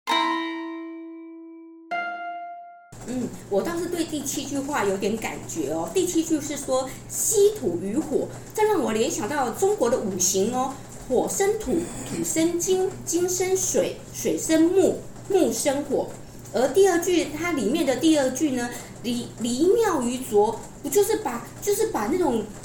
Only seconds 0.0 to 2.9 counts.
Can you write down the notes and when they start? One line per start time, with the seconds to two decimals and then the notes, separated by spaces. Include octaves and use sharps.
0.07 E4 A#5 C6
1.91 F5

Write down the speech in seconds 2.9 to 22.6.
嗯，我倒是对第七句话有点感觉哦。第七句是说稀土与火，这让我联想到中国的五行哦，火生土，土生金，金生水，水生木，木生火。而第二句它里面的第二句呢，离离妙于拙，不就是把就是把那种。